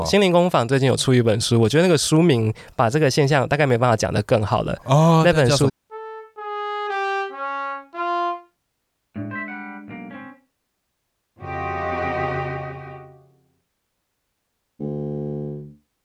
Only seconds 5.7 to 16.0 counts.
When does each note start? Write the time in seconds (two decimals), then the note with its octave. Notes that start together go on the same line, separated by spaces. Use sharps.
5.91 A4
6.38 G#4
6.89 G4
7.31 C#4
7.94 F4
9.16 A2 G#3 D4
9.31 C5 E5
9.48 G3 F#5
9.88 B1 A#3
10.11 C4 C#4
11.40 F2 C#3 F#4 G4 D#5
14.80 D2